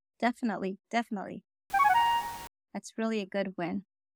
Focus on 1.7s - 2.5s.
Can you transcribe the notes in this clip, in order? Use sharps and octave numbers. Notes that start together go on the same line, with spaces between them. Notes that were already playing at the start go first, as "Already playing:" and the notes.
G5
C#6
G#5
F#5
A#5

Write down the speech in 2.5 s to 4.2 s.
That's really a good win.